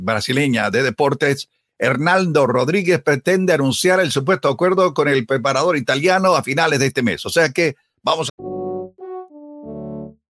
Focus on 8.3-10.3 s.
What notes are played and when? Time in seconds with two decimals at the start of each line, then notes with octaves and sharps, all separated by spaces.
8.38 G1 G2 F#3 F#4
9.00 F#4
9.31 D4
9.62 D2 D3 F#3 A3